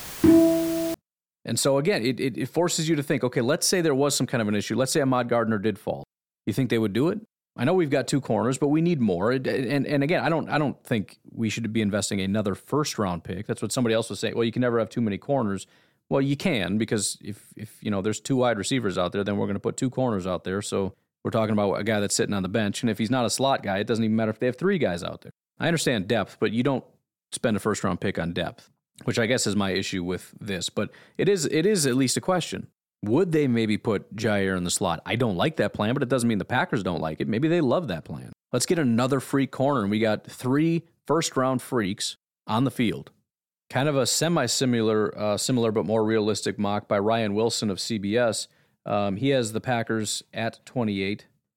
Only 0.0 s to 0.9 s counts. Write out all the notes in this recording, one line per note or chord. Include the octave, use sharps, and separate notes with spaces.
E4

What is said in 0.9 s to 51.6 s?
And so again, it, it, it forces you to think, okay, let's say there was some kind of an issue. Let's say Ahmad Gardner did fall. You think they would do it? I know we've got two corners, but we need more. And, and again, I don't I don't think we should be investing another first round pick. That's what somebody else was saying. Well, you can never have too many corners. Well, you can because if if you know there's two wide receivers out there, then we're going to put two corners out there. So we're talking about a guy that's sitting on the bench, and if he's not a slot guy, it doesn't even matter if they have three guys out there. I understand depth, but you don't spend a first round pick on depth, which I guess is my issue with this. But it is it is at least a question. Would they maybe put Jaire in the slot? I don't like that plan, but it doesn't mean the Packers don't like it. Maybe they love that plan. Let's get another free corner, and we got three first round freaks on the field. Kind of a semi similar, uh, similar but more realistic mock by Ryan Wilson of CBS. Um, he has the Packers at 28,